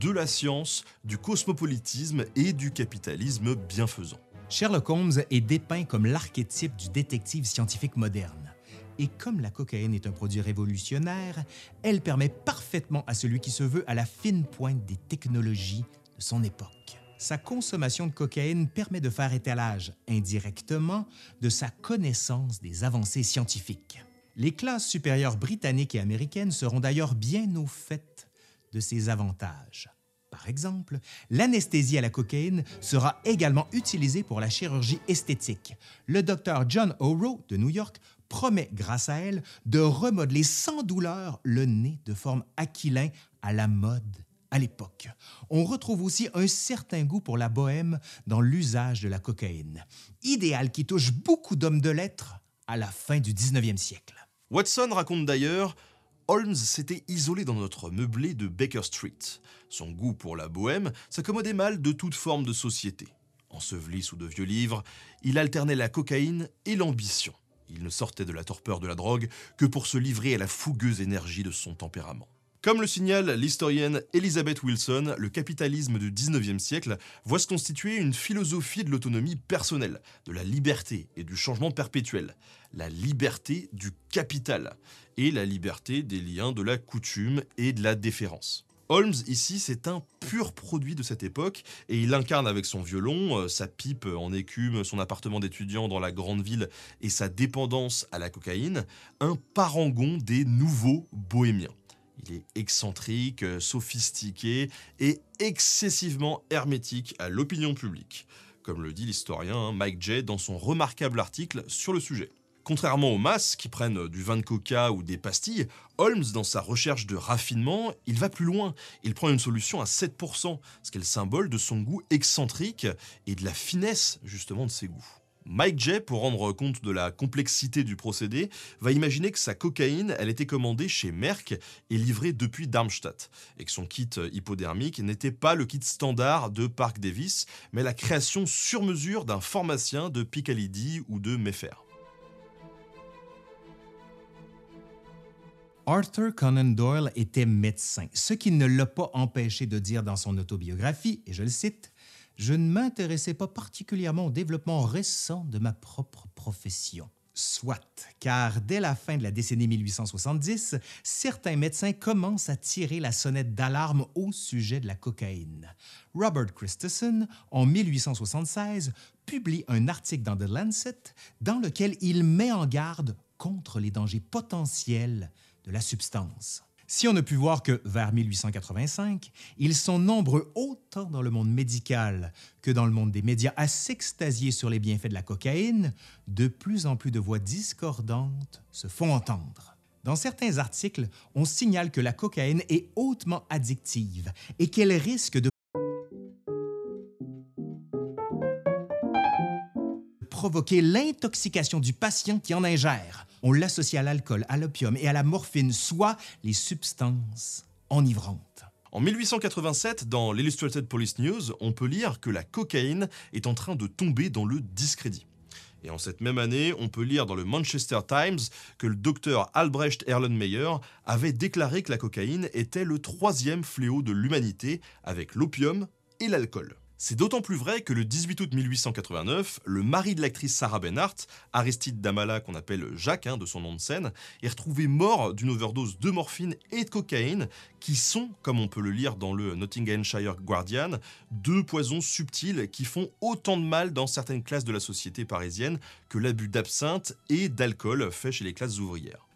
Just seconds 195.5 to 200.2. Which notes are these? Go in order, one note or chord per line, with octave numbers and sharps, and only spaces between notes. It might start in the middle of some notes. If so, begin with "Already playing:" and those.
D3 B4
G3 B3
D3 G#4
G3 B3
C3
D#3 G3 A#3
C3 G#4
A4
D#3 G3 A#3
C5
F3 C#5
D5
A#3 C#4 E4
G5
G#5
G5
F3
A#3 C#4 E4